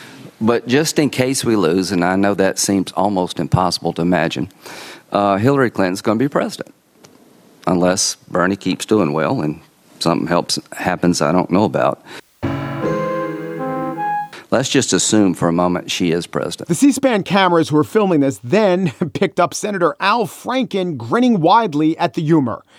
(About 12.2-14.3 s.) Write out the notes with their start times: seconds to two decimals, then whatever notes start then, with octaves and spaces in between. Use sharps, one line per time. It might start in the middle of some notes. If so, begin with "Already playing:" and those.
12.43 A#1 C#3 E4
12.82 D#3 E3 G#3 C5
13.59 C4
13.97 G#5